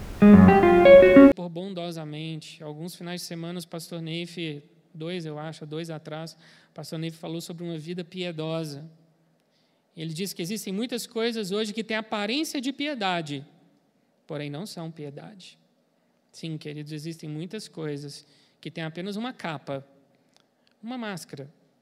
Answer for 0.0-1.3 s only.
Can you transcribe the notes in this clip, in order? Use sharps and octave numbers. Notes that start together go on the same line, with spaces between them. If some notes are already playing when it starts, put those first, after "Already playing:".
G#3
F#2
G4
F4
C#5
F#4
C#4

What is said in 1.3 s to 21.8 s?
por bondosamente. Alguns finais de semana, o pastor Neif, dois eu acho, dois atrás, o pastor Neif falou sobre uma vida piedosa. Ele diz que existem muitas coisas hoje que têm aparência de piedade, porém não são piedade. Sim, queridos, existem muitas coisas que têm apenas uma capa, uma máscara,